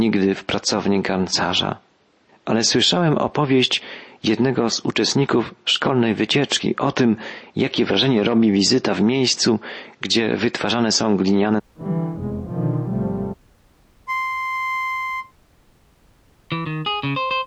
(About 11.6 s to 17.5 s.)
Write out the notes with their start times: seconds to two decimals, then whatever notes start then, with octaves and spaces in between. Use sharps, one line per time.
11.79 D3 E3 G3
12.17 F1 E2 G#3
12.49 B2 D3 D#3 F3
12.91 G#1 C3 F3 G3 A3
14.08 C6
16.52 E3
16.66 D#3
16.86 G#4
17.03 C#3
17.16 C5
17.31 C5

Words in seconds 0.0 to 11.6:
nigdy w pracowni garncarza, ale słyszałem opowieść jednego z uczestników szkolnej wycieczki o tym, jakie wrażenie robi wizyta w miejscu, gdzie wytwarzane są gliniane